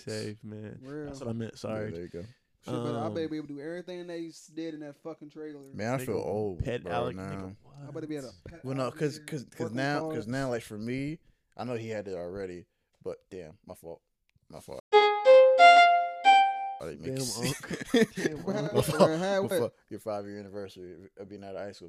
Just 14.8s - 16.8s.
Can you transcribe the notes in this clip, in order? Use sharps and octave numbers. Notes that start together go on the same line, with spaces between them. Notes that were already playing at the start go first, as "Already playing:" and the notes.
G#4
C5
F5
G5